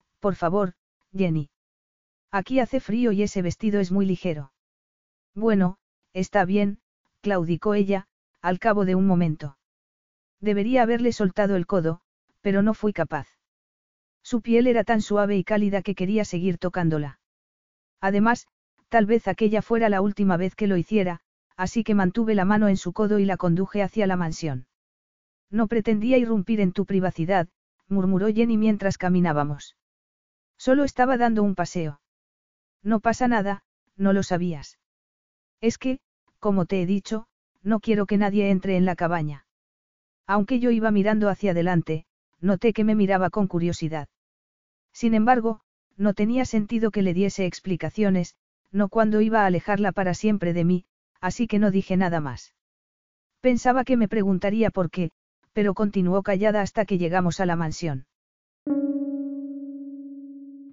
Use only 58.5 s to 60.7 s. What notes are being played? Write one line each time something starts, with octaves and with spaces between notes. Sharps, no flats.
C#4 D4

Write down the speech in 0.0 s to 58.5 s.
Por favor, Jenny. Aquí hace frío y ese vestido es muy ligero. Bueno, está bien, claudicó ella, al cabo de un momento. Debería haberle soltado el codo, pero no fui capaz. Su piel era tan suave y cálida que quería seguir tocándola. Además, tal vez aquella fuera la última vez que lo hiciera, así que mantuve la mano en su codo y la conduje hacia la mansión. No pretendía irrumpir en tu privacidad, murmuró Jenny mientras caminábamos. Solo estaba dando un paseo. No pasa nada, no lo sabías. Es que, como te he dicho, no quiero que nadie entre en la cabaña. Aunque yo iba mirando hacia adelante, noté que me miraba con curiosidad. Sin embargo, no tenía sentido que le diese explicaciones, no cuando iba a alejarla para siempre de mí, así que no dije nada más. Pensaba que me preguntaría por qué, pero continuó callada hasta que llegamos a la mansión.